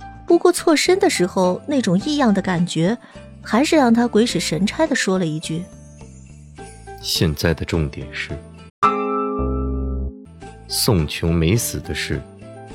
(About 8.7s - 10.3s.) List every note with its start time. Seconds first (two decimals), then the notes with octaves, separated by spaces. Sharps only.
8.83 G#3 C4 D6 E6
9.39 C2